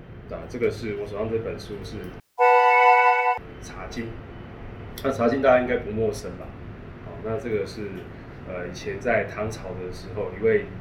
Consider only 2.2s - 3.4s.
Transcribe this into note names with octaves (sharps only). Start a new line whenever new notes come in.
B4 F#5 A5 B5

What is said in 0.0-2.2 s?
啊，这个是我手上这本书是